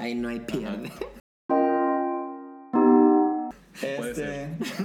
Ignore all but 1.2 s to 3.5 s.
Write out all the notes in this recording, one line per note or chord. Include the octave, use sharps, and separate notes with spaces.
C#4 F4 A#4 D#5 G5
B3 D#4 G4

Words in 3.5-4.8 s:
Este,